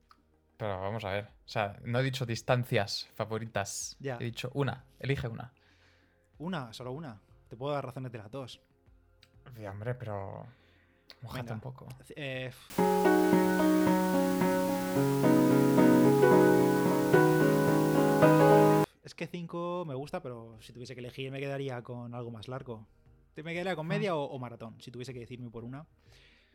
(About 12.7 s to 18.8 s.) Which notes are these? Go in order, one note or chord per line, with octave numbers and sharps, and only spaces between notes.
F#3 G#4
D#4 F#4
F#3
D#4
F#3
C#4
F#3
C#4
C#3
F#3 B3 D#4
C#3
F#3 B3 D#4
C#3 G#4
F#4 B4
F#3 D#4
G#4
C#3
F#3
D#4
D#3 F#4 B4
G#3 C#4
D#3
G#3 C#4
D#3 B4 D#5
G#4 C#5
G#3 D#4
G#4